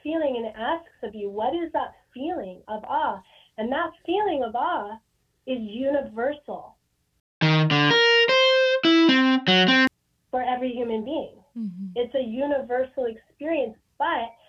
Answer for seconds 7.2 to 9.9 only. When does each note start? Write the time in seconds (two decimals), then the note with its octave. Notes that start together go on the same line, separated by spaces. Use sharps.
7.42 D#3
7.71 D3
7.91 A#4
8.29 C5
8.85 E4
9.09 C4
9.48 F#3
9.68 C4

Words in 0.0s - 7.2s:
feeling and it asks of you, what is that feeling of awe? And that feeling of awe is universal